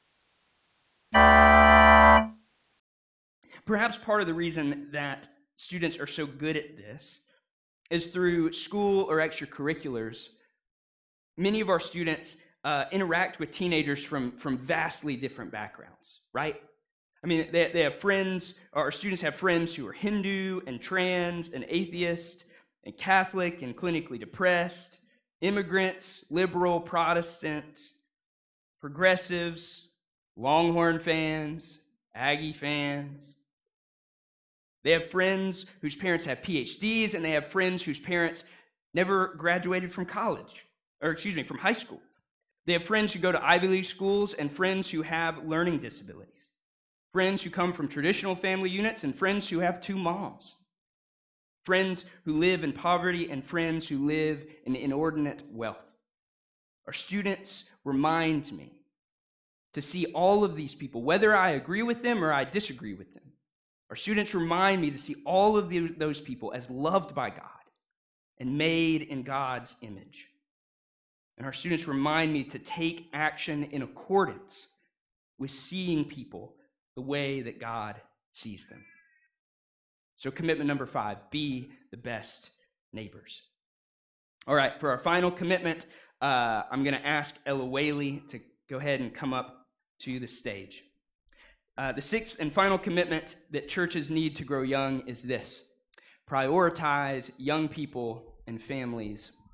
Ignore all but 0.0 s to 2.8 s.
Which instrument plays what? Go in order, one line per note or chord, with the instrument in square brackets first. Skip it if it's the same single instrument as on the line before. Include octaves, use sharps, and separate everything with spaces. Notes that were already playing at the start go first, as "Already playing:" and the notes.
[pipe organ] D2 A3 D5 G5 B5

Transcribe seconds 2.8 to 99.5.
Perhaps part of the reason that students are so good at this is through school or extracurriculars. Many of our students uh, interact with teenagers from, from vastly different backgrounds, right? I mean, they, they have friends, our students have friends who are Hindu and trans and atheist and Catholic and clinically depressed, immigrants, liberal, Protestant, progressives, Longhorn fans, Aggie fans. They have friends whose parents have PhDs, and they have friends whose parents never graduated from college, or excuse me, from high school. They have friends who go to Ivy League schools and friends who have learning disabilities friends who come from traditional family units, and friends who have two moms, friends who live in poverty, and friends who live in inordinate wealth. Our students remind me to see all of these people, whether I agree with them or I disagree with them. Our students remind me to see all of the, those people as loved by God and made in God's image. And our students remind me to take action in accordance with seeing people the way that God sees them. So, commitment number five be the best neighbors. All right, for our final commitment, uh, I'm going to ask Ella Whaley to go ahead and come up to the stage. Uh, the sixth and final commitment that churches need to grow young is this prioritize young people and families